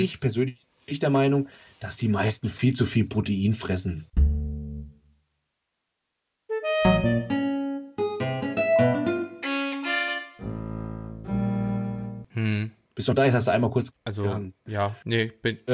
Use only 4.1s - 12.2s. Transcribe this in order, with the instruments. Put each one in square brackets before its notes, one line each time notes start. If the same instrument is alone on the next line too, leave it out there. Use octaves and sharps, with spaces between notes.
[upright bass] D2
[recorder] A4
D#5
[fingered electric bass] A1 [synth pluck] F#3
[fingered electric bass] A#2 [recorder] D5
[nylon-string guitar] C#4
G#4
C3
C#4
E5
B2
D4
F4
[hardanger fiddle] C#4
F4 D5
[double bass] A1
A#1 G3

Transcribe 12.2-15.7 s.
Hm. Bis noch dahin hast du einmal kurz. Also, gehangen. ja, nee, ähm,